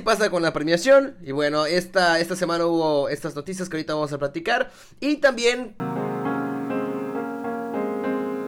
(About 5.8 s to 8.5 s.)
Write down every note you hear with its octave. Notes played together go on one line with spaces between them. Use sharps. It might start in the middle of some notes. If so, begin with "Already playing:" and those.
Already playing: C3 D#3 F#3 A#3
G#3 C4
A#3 C#4
G#3 C4
A#3 C#4
A#3 C#4
G#3 C4
G#3 C4